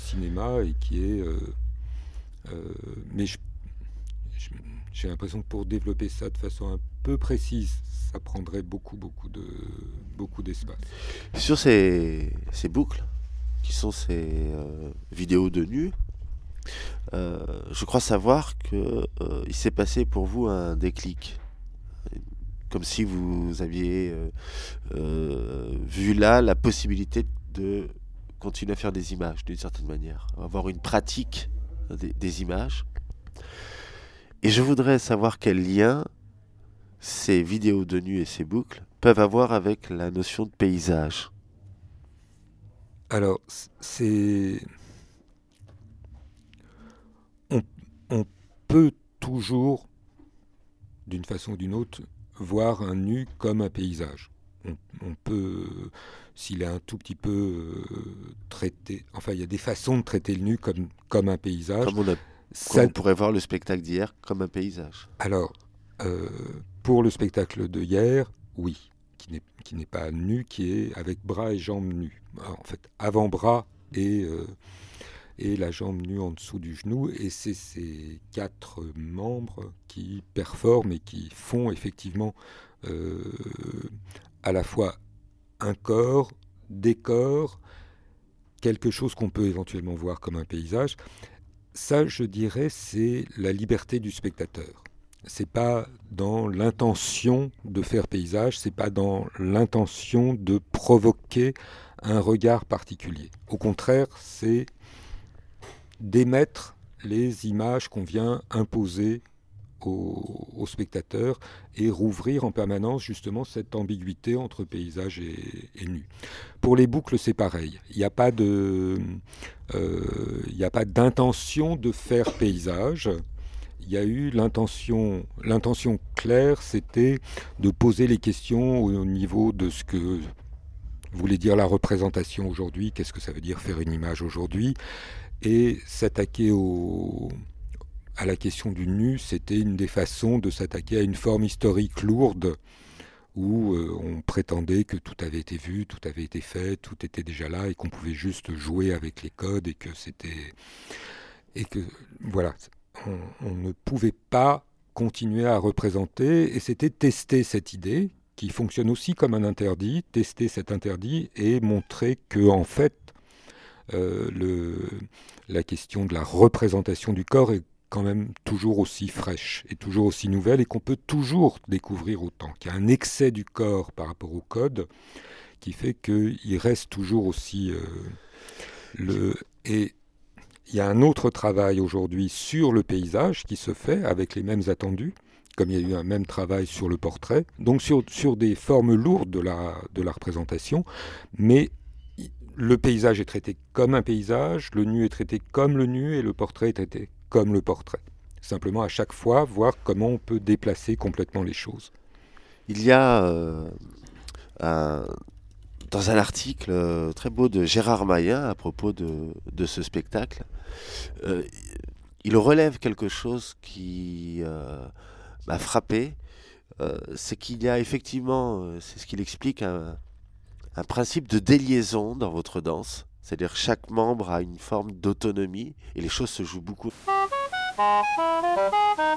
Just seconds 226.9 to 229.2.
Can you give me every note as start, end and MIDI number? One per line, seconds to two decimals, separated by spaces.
227.08 227.24 67
227.32 227.46 73
227.53 227.69 78
227.78 228.00 56
228.03 228.15 80
228.18 228.39 64
228.43 228.55 65
228.56 228.67 55
228.72 228.92 68
228.98 229.13 63